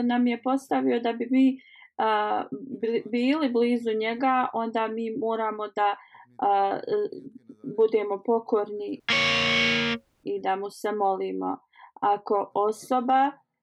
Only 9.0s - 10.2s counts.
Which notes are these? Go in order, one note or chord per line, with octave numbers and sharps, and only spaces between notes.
A#3 C#5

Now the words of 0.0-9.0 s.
nam je postavio da bi mi bili blizu njega, onda mi moramo da budemo pokorni